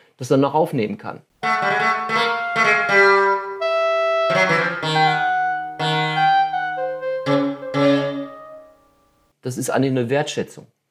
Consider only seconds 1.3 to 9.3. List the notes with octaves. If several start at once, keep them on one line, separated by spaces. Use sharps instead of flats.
A3 F#5
G3
G#3
A3
A3
A#3 F5
A3
G#3
G3
E5
F3
F#3
E3
F3
D#3
G5
F#5
D#3 F#5
G5
F#5
C5
C5
C#3 C5
C5
C#3
D5
D#5